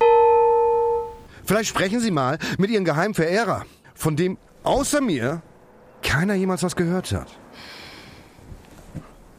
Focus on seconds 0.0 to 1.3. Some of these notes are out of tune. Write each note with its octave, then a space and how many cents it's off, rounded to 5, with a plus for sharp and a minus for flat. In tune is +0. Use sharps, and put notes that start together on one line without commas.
A#4 +5 A5 +5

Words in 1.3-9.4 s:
Vielleicht sprechen Sie mal mit Ihrem geheimen Verehrer, von dem außer mir keiner jemals was gehört hat.